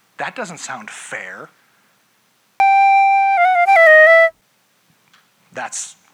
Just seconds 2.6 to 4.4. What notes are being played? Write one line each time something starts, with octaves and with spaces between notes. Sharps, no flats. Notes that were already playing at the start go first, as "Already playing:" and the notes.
Already playing: G5
F5
F#5
F5
G5
E5
D#5
E5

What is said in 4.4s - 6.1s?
That's